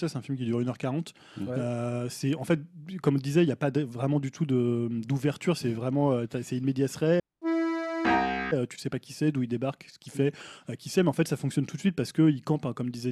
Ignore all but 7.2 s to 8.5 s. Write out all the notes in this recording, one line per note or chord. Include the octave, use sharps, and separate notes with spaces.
E4
C2 G5 A#5